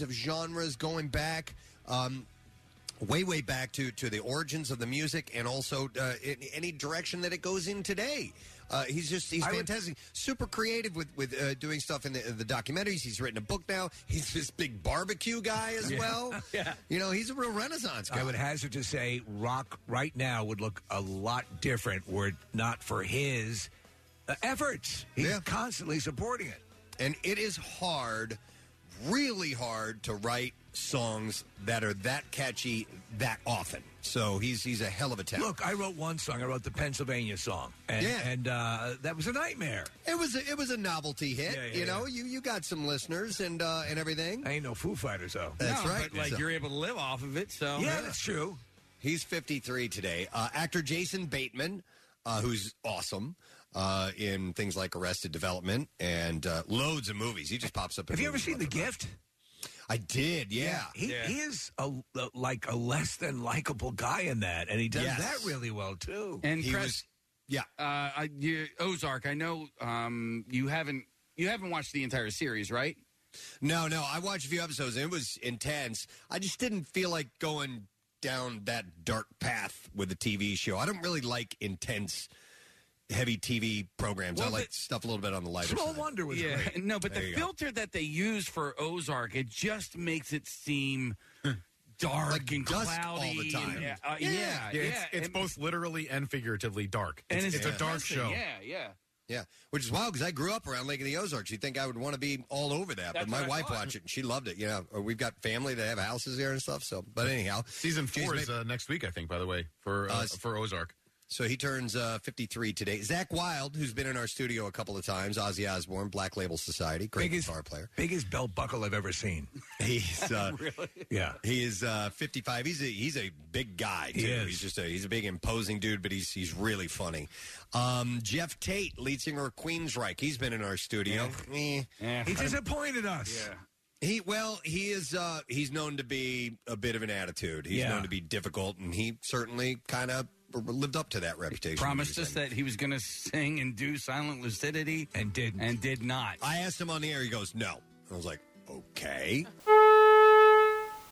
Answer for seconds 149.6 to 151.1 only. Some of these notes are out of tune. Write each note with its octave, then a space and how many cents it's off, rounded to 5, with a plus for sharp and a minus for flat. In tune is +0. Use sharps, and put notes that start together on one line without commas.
A4 -35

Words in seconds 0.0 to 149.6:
of genres, going back um, way, way back to to the origins of the music, and also uh, in any direction that it goes in today. Uh, he's just he's I would- fantastic, super creative with with uh, doing stuff in the, the documentaries. He's written a book now. He's this big barbecue guy as well. Yeah. you know, he's a real renaissance guy. I would hazard to say rock right now would look a lot different were it not for his efforts. He's Yeah. constantly supporting it. And it is hard, really hard to write songs that are that catchy that often. So he's he's a hell of a talent. Look, I wrote one song. I wrote the Pennsylvania song, and, Yeah. and uh, that was a nightmare. It was a, it was a novelty hit. Yeah, yeah, you know, yeah. you you got some listeners and uh, and everything. I ain't no Foo Fighters though. That's No, right. But like So- you're able to live off of it, so yeah, that's true. He's 53 today. Uh, actor Jason Bateman, uh, who's awesome uh, in things like Arrested Development and uh, loads of movies. He just pops up. in Have you ever movies seen The left and right. Gift? I did. Yeah. He, Yeah. he is a, a- like a less than likable guy in that, and he does Yes. that really well too. And He Chris, was. Yeah. uh, I, you, Ozark. I know um, you haven't you haven't watched the entire series, right? No, no. I watched a few episodes. And it was intense. I just didn't feel like going down that dark path with the TV show. I don't really like intense, heavy TV programs. I like the- stuff a little bit on the lighter Small side. Wonder was yeah, great. no, but There the you go. filter that they use for Ozark, it just makes it seem dark Like and dusk cloudy. all the time. And, uh, Yeah. yeah, Yeah, yeah, it's, it's and- both literally and figuratively dark. and It's, it's, it's a dark depressing. show. Yeah, yeah. Yeah, which is wild because I grew up around Lake of the Ozarks. You'd think I would want to be all over that, That's but my I wife thought. watched it and she loved it. You know, Or we've got family that have houses there and stuff. So, but anyhow, Season four Jason is uh, next week, I think. By the way, for uh, Uh, for Ozark. So he turns uh, 53 today. Zakk Wylde, who's been in our studio a couple of times, Ozzy Osbourne, Black Label Society, great Biggest- guitar player. Biggest belt buckle I've ever seen. He's uh, Yeah. he is uh, 55. He's a he's a big guy too. He is. He's just a he's a big imposing dude, but he's he's really funny. Um, Geoff Tate, lead singer of Queensryche, he's been in our studio. Eh. yeah. He disappointed us. yeah. He well, he is uh he's known to be a bit of an attitude. He's Yeah. known to be difficult and he certainly kind of lived up to that reputation. Promised he us in. that he was going to sing and do Silent Lucidity, And didn't. and did not. I asked him on the air, he goes, "No." I was like, "Okay."